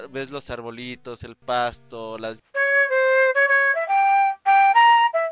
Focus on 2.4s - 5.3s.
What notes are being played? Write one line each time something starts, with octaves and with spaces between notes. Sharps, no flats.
C#5
C5
C#5
C#5
E5
G5
G5
A#5
E5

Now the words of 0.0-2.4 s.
ves los arbolitos, el pasto, las